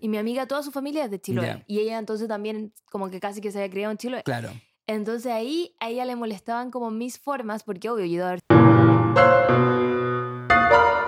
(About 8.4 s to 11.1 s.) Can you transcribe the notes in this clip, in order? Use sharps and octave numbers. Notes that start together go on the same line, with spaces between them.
F#1 G2 A#2 E3
C5 C#5 F5 E6 F#6 C7
B2
F5 C#6 D#6 F#6 A6 C7
A#4 D5 A#5 B5 F6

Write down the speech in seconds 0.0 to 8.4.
Y mi amiga, toda su familia es de Chiloé. Y ella entonces también como que casi que se había criado en Chiloé. Claro. Entonces ahí a ella le molestaban como mis formas, porque obvio, yo iba a haber